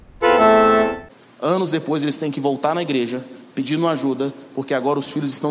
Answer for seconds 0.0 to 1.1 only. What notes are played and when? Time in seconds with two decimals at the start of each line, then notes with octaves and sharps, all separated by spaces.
0.22 E2 C4 F4 A4 B4
0.39 A3 E5